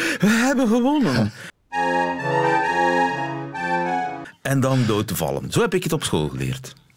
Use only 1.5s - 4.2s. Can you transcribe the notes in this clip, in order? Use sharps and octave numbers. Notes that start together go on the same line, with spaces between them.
F2 G#5 A#5
C#3 E3 A5
A#5
G5 A5
F2 G#5 A#5
C#3 E3
F2 G5 A5
F#5 G#5
C#3 E3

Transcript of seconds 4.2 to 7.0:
En dan dood te vallen. Zo heb ik het op school geleerd.